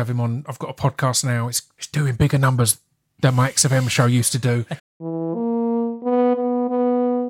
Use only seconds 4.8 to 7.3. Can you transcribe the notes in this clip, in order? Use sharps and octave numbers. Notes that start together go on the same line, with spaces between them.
E3
A#3
B3
B3
B3